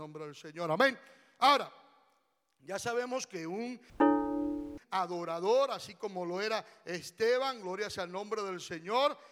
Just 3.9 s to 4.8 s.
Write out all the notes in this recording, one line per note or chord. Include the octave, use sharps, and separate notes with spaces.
D4 E4 A4 C#5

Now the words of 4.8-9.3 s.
adorador, así como lo era Esteban, gloria el nombre del Señor.